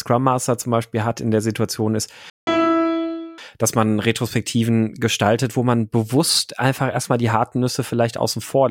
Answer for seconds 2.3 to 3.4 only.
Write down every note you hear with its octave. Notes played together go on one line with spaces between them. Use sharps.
E4